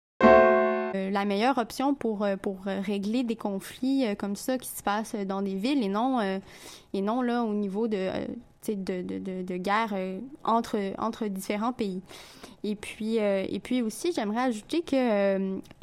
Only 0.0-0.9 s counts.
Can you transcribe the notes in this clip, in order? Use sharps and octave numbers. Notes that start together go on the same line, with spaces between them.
A3 F#4 C5